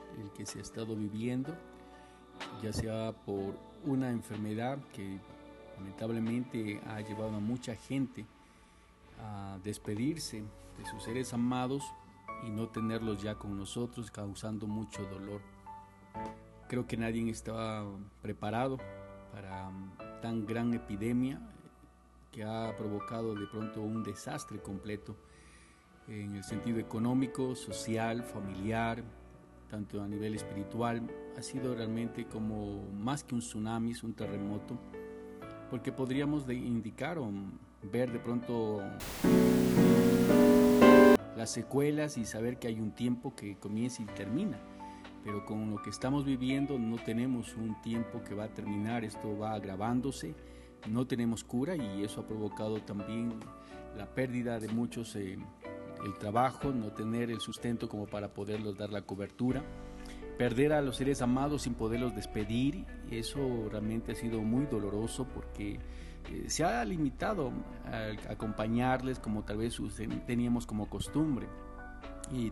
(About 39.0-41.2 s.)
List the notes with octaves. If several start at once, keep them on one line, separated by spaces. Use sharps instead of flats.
B2 F#3 A3 C#4
B2 F#3 A#3 C#4
G#3 B3 D4
G#3 B3 D4 G4 C5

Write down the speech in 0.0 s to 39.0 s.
el que se ha estado viviendo, ya sea por una enfermedad que lamentablemente ha llevado a mucha gente a despedirse de sus seres amados y no tenerlos ya con nosotros, causando mucho dolor. Creo que nadie estaba preparado para tan gran epidemia que ha provocado de pronto un desastre completo en el sentido económico, social, familiar, tanto a nivel espiritual. Ha sido realmente como más que un tsunami, es un terremoto, porque podríamos indicar o ver de pronto